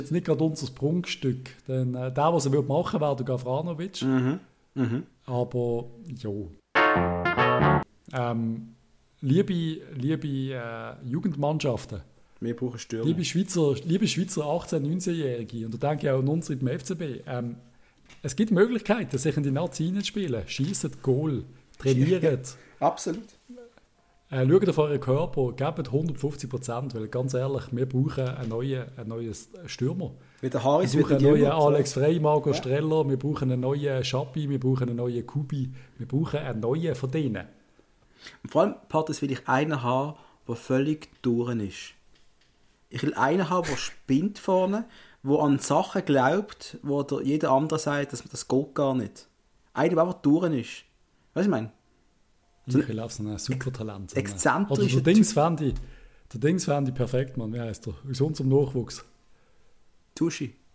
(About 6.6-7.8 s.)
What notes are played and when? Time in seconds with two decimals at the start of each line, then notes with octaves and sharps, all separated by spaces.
6.75 D#4 F4 F#4 A4 C#5
6.96 F2
7.25 F4
7.37 B2 A4 C#5 D#5
7.60 D2 F3 F#3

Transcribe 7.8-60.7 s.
ähm, liebe, liebe äh, Jugendmannschaften, wir brauchen Stürmer. Liebe Schweizer, liebe Schweizer 18-, 19-Jährige, und da denke ich auch an uns im FCB, ähm, es gibt Möglichkeiten, sich in die Nazi zu spielen. Schießen Goal, trainieren. Absolut. Äh, schaut auf euren Körper, gebt 150 Prozent, weil ganz ehrlich, wir brauchen einen neuen, einen neuen Stürmer. Wie der Harris, wir brauchen einen neuen Alex Frey, Marco ja. Streller, wir brauchen einen neuen Schappi, wir brauchen einen neuen Kubi, wir brauchen einen neuen von denen. Und vor allem, Patrick, will ich einen haben, der völlig durch ist. Ich will einen haben, der spinnt vorne, der an Sachen glaubt, wo der jeder andere sagt, dass das geht gar nicht. Einer, der einfach durch ist. Weißt du, ich meine? So Michael Lauf, so ein Supertalent. So Exzentrisch. Oder der Dings fände ich, der Dings fände ich perfekt, Mann. Wie heißt der? Aus unserem Nachwuchs. Tuschi.